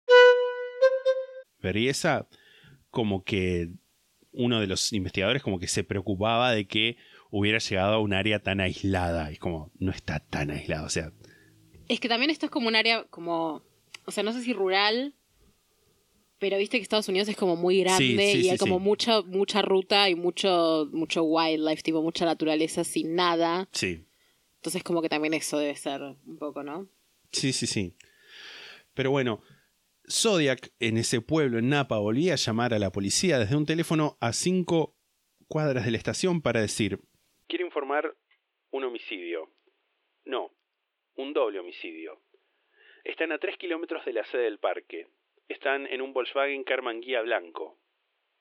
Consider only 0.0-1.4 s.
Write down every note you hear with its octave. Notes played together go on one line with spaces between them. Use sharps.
B4
C5
C5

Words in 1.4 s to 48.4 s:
Berryessa, como que uno de los investigadores como que se preocupaba de que hubiera llegado a un área tan aislada. Y como, no está tan aislado. O sea, Es que también esto es como un área como... O sea, no sé si rural, pero viste que Estados Unidos es como muy grande Sí, sí, y sí, hay como mucha mucha ruta y mucho mucho wildlife, tipo mucha naturaleza sin nada. sí. Entonces como que también eso debe ser un poco, ¿no? Sí, sí, sí. Pero bueno, Zodiac en ese pueblo, en Napa, volvía a llamar a la policía desde un teléfono a cinco cuadras de la estación para decir... Quiero informar un homicidio. No, un doble homicidio. Están a tres kilómetros de la sede del parque. Están en un Volkswagen Karmann Guía blanco.